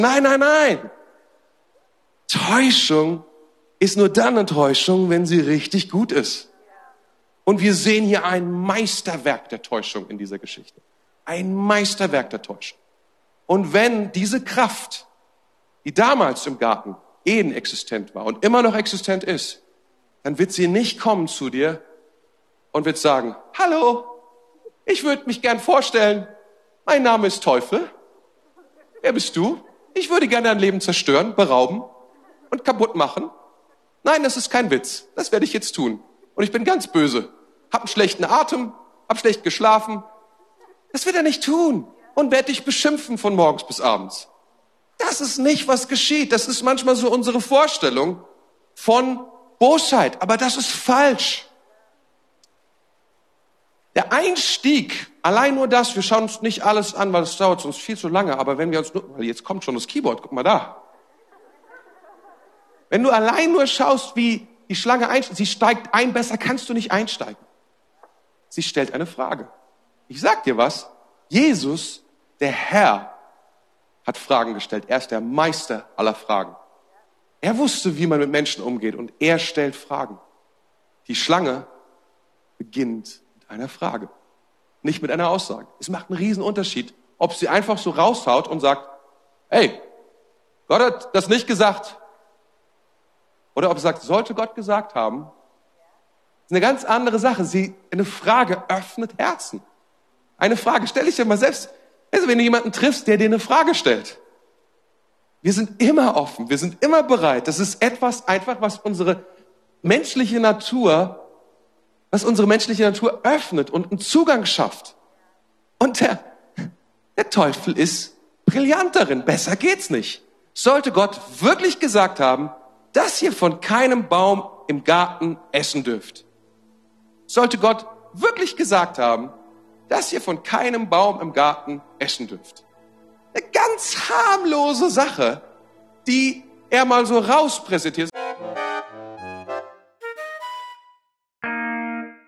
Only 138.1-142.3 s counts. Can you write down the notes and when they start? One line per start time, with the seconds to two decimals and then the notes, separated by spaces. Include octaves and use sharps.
138.15 C4 A#4 B4 F5 F#5 G#5
138.38 A2 F3
138.55 D4 G#4 D5 D#5 F#5 G5
138.89 A2
139.17 F#2 G#5
139.48 D4 F4 G4 C5 E5
140.02 A#4
140.17 D#5
140.41 B5
141.44 A#3 D#4